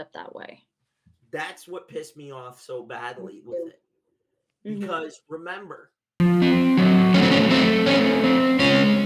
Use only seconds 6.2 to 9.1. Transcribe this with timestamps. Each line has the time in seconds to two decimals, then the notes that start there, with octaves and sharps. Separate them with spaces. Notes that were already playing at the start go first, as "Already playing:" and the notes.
Already playing: F3
6.42 C4
6.78 F#3
7.14 A3 C#4
7.23 C4
7.31 C#4
7.50 A3 C4
7.86 C4 C#4
8.24 C4
8.59 G#3 C#4